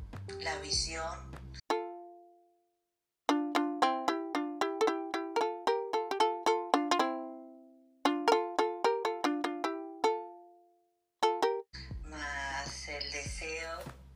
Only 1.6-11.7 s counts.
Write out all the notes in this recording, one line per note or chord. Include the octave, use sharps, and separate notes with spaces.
F4 A4
D4 F4
D4 F4
C4 E4
E4 G4
D4 F4
E4 G4
A4
E4 G4
E4 G4
A#4
F4 A4
G4 A#4
F4 A4
G4
F4 A4
F4 A4
D4 F4
F4
C4 E4
D4 F4
A#4
F4 A4
F4 A4
G4 A#4
F4 A4
D4 F4
D4 F4
E4 G4
F4 A4
F4 A4
G4 A#4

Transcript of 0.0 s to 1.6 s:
la visión